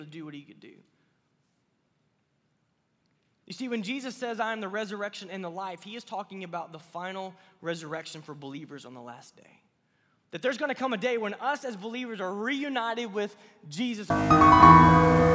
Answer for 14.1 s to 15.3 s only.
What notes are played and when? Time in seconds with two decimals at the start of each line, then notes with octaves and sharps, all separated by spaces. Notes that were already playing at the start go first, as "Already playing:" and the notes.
Already playing: G#1
14.30 D#3 D#6
14.41 C#6
14.52 B5
14.60 E2 C#6
14.89 B3
15.19 B3